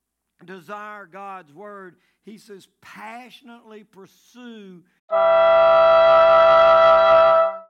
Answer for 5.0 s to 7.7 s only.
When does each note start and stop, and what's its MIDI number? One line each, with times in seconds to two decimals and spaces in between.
5.12 7.57 55
5.12 7.57 76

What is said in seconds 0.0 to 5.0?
Desire God's word. He says, passionately pursue